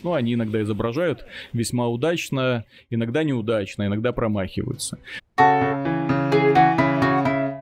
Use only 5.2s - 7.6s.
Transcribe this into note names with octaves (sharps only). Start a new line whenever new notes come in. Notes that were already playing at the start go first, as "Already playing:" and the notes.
C#3 F#4 A4
C#3
E3
C#3
E3 G#4
E3 F#4
C#3 E4
C#3 F#4
C#3 E4